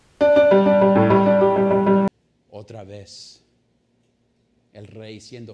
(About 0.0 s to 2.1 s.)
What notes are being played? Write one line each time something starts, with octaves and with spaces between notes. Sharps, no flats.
D4
D4
G3
D4
G3
A2
G3
D4
G4
G3
G3
G3